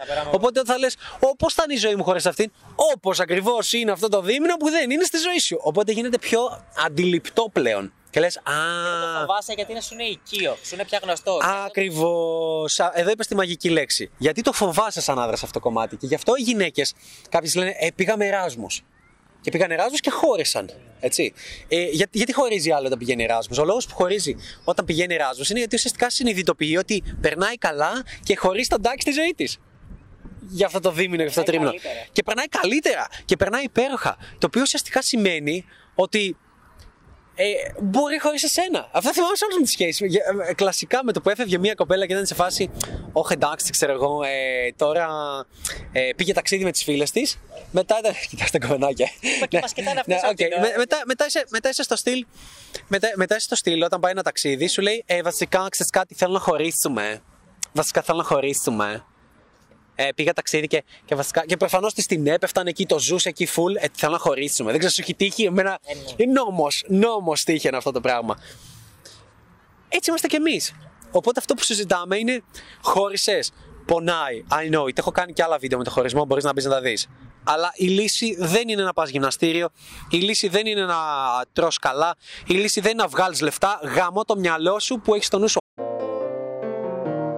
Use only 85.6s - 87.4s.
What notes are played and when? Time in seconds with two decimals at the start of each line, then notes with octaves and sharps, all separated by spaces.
85.78 A#2 C4
85.99 A2 C4
86.20 C3 D4
86.62 A3
86.83 F#3
87.05 A#2 D#3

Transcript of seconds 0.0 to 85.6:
θα περάμε Οπότε θα λες, πώ θα είναι η ζωή μου χωρίς αυτήν, όπως ακριβώς είναι αυτό το δίμηνο που δεν είναι στη ζωή σου. Οπότε γίνεται πιο αντιληπτό πλέον. Και λες, Α, Το φοβάσαι γιατί είναι σου είναι οικείο, σου είναι πια γνωστός. Ακριβώς. Εδώ είπες τη μαγική λέξη. Γιατί το φοβάσαι σαν άντρα αυτό το κομμάτι. Και γι' αυτό οι γυναίκες, κάποιες λένε, ε, πήγαμε Εράσμους. Και πήγαν Εράσμου και χώρισαν. Έτσι. Ε, για, γιατί χωρίζει άλλο όταν πηγαίνει Εράσμου. Ο λόγος που χωρίζει όταν πηγαίνει Εράσμου είναι γιατί ουσιαστικά συνειδητοποιεί ότι περνάει καλά και χωρίς τον τάξη στη ζωή της. Για αυτό το δίμηνο, για αυτό το Περνάει τρίμηνο. καλύτερα. Και περνάει καλύτερα. Και περνάει υπέροχα. Το οποίο ουσιαστικά σημαίνει ότι ε, μπορεί χωρίς εσένα. Αυτό θυμάμαι σε όλες μου τις σχέσεις. Κλασικά με το που έφευγε μια κοπέλα και ήταν σε φάση. Όχι, εντάξει, ξέρω εγώ, ε, τώρα ε, πήγε ταξίδι με τις φίλες της. Μετά ήταν. Κοιτάξτε τα κομμενάκια. και μας κοιτάνε αυτές από την ώρα. Με, μετά, μετά, είσαι, μετά είσαι στο στυλ. Μετά, μετά είσαι στο στυλ όταν πάει ένα ταξίδι, σου λέει Ε, βασικά, ξέρεις κάτι, θέλω να χωρίσουμε. Βασικά θέλω να χωρίσουμε. Ε, πήγα ταξίδι και, και βασικά. Και προφανώς τη την έπεφταν εκεί, το ζούσε εκεί full. Ε, θέλω να χωρίσουμε. Δεν ξέρω, σου έχει τύχει; Εμένα. Ε, ναι. Είναι νόμος. Νόμος τύχαινε αυτό το πράγμα. Έτσι είμαστε κι εμείς. Οπότε αυτό που συζητάμε είναι χώρισες. Πονάει. I know it. Έχω κάνει και άλλα βίντεο με το χωρισμό. Μπορείς να μπεις να τα δεις. Αλλά η λύση δεν είναι να πας γυμναστήριο. Η λύση δεν είναι να τρως καλά. Η λύση δεν είναι να βγάλεις λεφτά. Γαμώ το μυαλό σου που έχεις στο νου σου.